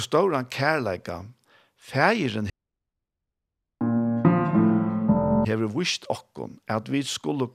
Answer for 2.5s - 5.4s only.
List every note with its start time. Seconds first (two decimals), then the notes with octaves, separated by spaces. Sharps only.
3.81 A#2
4.25 F3
4.54 A2
5.08 F1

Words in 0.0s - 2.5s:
står han kærleika feiren